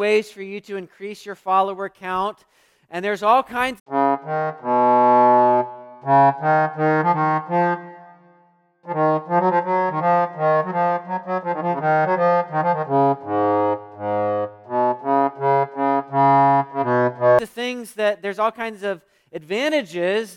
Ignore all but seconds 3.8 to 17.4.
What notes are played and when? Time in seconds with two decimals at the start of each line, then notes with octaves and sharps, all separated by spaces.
3.89 C#3
4.24 D#3
4.60 B2
6.04 C#3
6.40 D#3
6.76 D#3
7.02 F3
7.12 D#3
7.48 F3
8.86 F3
8.92 D#3
9.28 F3
9.38 F#3
9.49 F3
9.64 F#3
9.89 D#3
9.99 F3
10.35 D#3
10.64 F#3
10.71 F3
11.07 F#3
11.26 F#3
11.43 F3
11.52 D#3
11.60 F3
11.70 C#3
11.79 D#3
12.04 F#3
12.15 F3
12.50 D#3
12.61 F3
12.72 D#3
12.87 C#3
13.23 G#2
13.94 G#2
14.66 B2
15.02 C#3
15.38 C#3
15.74 C#3
16.10 C#3
16.72 C#3
16.82 B2
17.18 B2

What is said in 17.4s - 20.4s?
of things that, there's all kinds of advantages